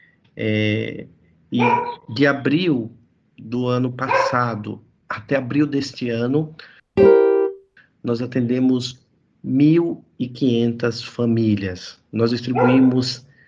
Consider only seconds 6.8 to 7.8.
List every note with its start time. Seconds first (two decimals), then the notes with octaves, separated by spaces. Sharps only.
6.97 G4
7.00 C5
7.02 E4
7.05 A#4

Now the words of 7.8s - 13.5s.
nós atendemos 1.500 famílias. Nós distribuímos